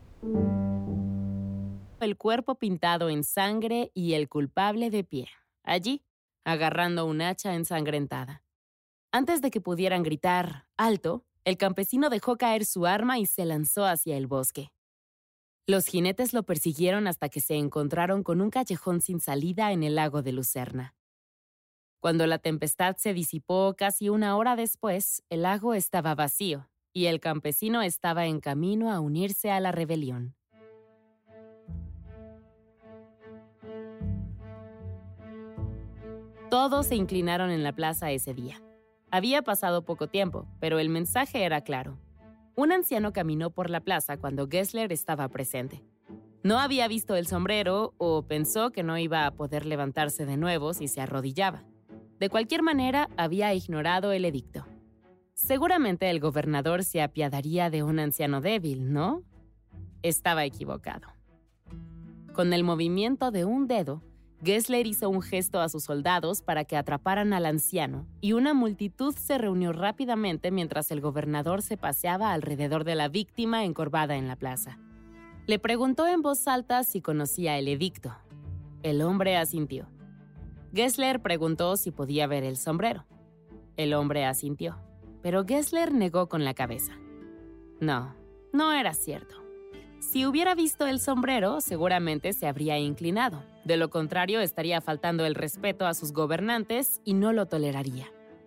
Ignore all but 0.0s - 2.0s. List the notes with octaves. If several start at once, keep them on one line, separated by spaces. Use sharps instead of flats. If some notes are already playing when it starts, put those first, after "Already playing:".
A3
G2 G3
G2 G3